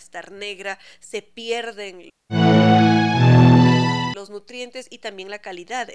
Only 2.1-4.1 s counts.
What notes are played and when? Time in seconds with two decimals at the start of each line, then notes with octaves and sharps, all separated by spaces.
2.29 A2 E3 F#5
2.71 G#5
3.13 E2 B2 A5
3.54 B5